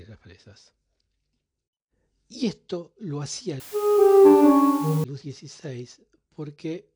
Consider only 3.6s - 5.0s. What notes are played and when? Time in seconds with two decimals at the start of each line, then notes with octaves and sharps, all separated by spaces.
3.74 G#4
3.98 G4
4.25 D4
4.43 C#4
4.83 D#3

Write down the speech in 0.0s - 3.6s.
y las presas. Y esto lo hacía